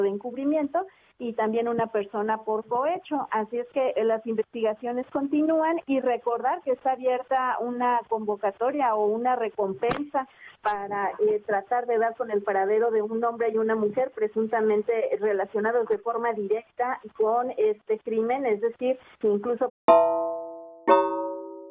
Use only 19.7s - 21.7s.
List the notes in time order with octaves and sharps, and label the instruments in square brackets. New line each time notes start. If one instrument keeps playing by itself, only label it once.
[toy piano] E4 B4 E5 A5 C6 D#6
E4 G4 C#5 A#5 D#6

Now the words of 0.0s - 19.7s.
de encubrimiento y también una persona por cohecho. Así es que eh, las investigaciones continúan y recordar que está abierta una convocatoria o una recompensa para eh, tratar de dar con el paradero de un hombre y una mujer presuntamente relacionados de forma directa con este crimen, es decir, incluso